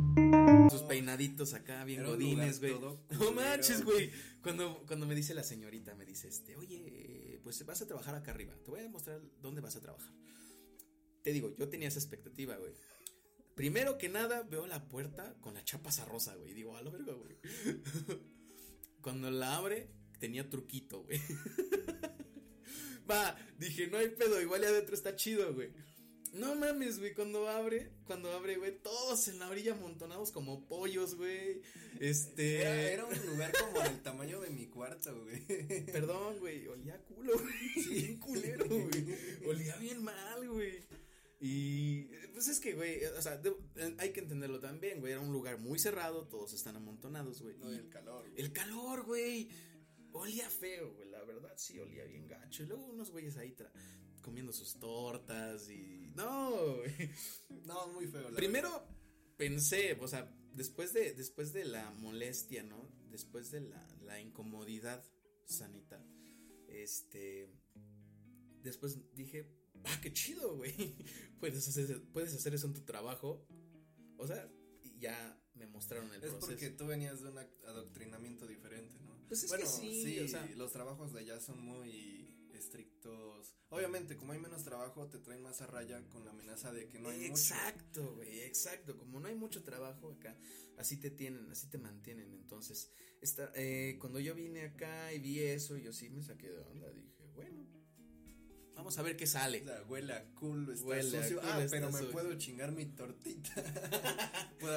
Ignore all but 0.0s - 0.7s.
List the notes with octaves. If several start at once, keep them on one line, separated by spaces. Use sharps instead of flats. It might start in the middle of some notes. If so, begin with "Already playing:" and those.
Already playing: D#2 D3
D#4
D#4
A2 D4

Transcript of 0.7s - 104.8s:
peinaditos acá bien godines, güey. No manches, güey. Cuando, cuando me dice la señorita, me dice, este, oye, pues vas a trabajar acá arriba. Te voy a demostrar dónde vas a trabajar. Te digo, yo tenía esa expectativa, güey. Primero que nada, veo la puerta con la chapa rosa, güey. Digo, a lo verga, güey. Cuando la abre, tenía truquito, güey. Va, dije, no hay pedo, igual ya adentro está chido, güey. No mames, güey, cuando abre, cuando abre, güey, todos en la orilla amontonados como pollos, güey. Este. Era, un lugar como del tamaño de mi cuarto, güey. Perdón, güey, olía culo, güey. Sí, bien culero, güey. Olía bien mal, güey. Y pues es que, güey, o sea, hay que entenderlo también, güey. Era un lugar muy cerrado, todos están amontonados, güey. No, y el calor. Güey. El calor, güey. Olía feo, güey, la verdad sí olía bien gacho. Y luego unos güeyes ahí comiendo sus tortas y... No, güey. No, muy feo. Primero pensé, o sea, después de, después de la molestia, ¿no? Después de la, la incomodidad sanita, este... Después dije, ah, qué chido, güey. Puedes hacer, puedes hacer eso en tu trabajo. O sea, ya me mostraron el proceso. Es porque tú venías de un adoctrinamiento diferente, ¿no? Pues es bueno, que sí, sí los trabajos de allá son muy estrictos. Obviamente, como hay menos trabajo, te traen más a raya con la amenaza de que no hay exacto, güey, exacto. Como no hay mucho trabajo acá, así te tienen, así te mantienen. Entonces, esta, eh, cuando yo vine acá y vi eso, yo sí me saqué de onda. Dije, bueno, Vamos a ver qué sale. O sea, huele a culo, está huele sucio. ah, pero me puedo chingar mi tortita. puedo